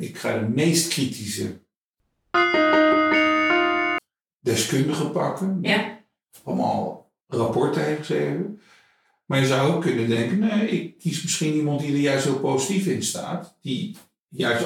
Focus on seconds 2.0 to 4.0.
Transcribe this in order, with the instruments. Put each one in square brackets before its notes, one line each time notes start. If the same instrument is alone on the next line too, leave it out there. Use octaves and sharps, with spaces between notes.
[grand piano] F4 [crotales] D#6 F#6 C7
[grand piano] D#4
D#4
D#4
[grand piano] D#4 [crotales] A6 C#7 F7
[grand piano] F4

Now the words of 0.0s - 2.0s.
ik ga de meest kritische